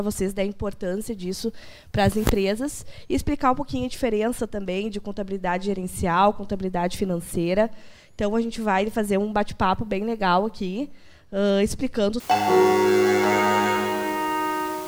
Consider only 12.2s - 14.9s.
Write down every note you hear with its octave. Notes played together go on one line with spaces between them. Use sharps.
G#2 F#5 A5
F#3 A#4
A3 D#4